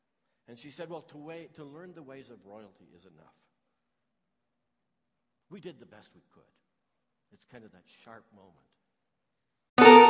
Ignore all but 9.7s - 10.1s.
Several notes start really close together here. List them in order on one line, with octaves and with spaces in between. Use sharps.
B3 A4 A#4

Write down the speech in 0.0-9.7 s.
And she said, Well, to, way, to learn the ways of royalty is enough. We did the best we could. It's kind of that sharp moment.